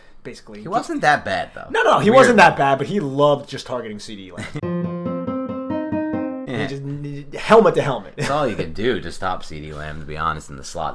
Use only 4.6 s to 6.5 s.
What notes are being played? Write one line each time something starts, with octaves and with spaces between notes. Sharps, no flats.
F3
F3
C4
C4
C4
D#4
D#4
C4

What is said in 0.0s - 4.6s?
basically He wasn't that bad though. no, no, he Weird. wasn't that bad, but he loved just targeting CeeDee Lamb.